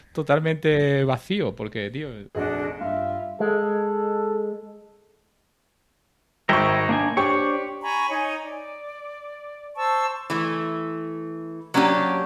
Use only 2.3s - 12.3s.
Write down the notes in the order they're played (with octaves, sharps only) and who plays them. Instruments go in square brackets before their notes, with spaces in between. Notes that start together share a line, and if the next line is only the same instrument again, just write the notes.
[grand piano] F1 A#1 G#4 [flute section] D4 F#4 D#5
[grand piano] G2 [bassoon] F4 [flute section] E5
[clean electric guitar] G#3 [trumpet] A4
[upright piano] G#1 C#6 [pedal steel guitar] A#4 E5 G5
[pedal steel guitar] A#3 D4 G#5
[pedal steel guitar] D4 C5 C#5 [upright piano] G4 C#6
[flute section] G#5 A#5 B5 C#6
D#4 C#5 G#5
D5
C5 A5 C#6 E6
[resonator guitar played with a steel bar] E3 A3
F#3 A#3 C#4 D4 G4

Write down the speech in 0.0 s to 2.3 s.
totalmente vacío, porque, tío,